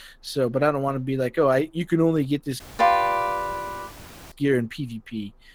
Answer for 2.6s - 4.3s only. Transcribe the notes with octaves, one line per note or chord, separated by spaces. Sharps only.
F4 G4 B4 D5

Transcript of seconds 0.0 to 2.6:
so but I don't want to be like, oh, I you can only get this